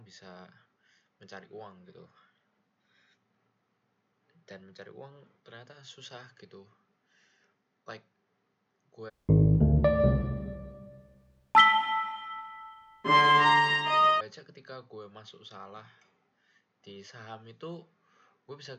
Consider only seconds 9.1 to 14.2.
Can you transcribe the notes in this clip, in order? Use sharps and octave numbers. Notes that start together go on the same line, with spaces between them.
G#1
D2
D5
C2
A5 E6 B6 G7
D3 C6
A#5
D#5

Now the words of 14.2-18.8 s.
aja ketika gue masuk salah di saham itu gue bisa